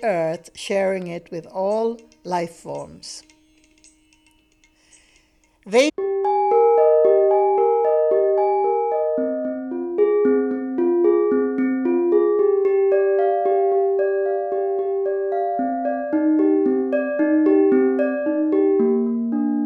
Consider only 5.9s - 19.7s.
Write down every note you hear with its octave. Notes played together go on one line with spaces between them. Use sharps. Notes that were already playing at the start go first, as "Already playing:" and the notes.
G4
G#5
A#4
D#5
G4
G#5
A#4
D#5
G4
G#5
A#4
D#5
C4
C4
F4
G#4
C4
C4
F4
G#4
C4
C4
F4
G#4
G4
G4
D5
F5
G4
G4
D5
F5
G4
G4
D5
F5
C4
D5
D#4
G4
C4
D5
D#4
G4
C4
D5
D#4
G4
A#3
A#3
D4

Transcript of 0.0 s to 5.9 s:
earth, sharing it with all life forms. They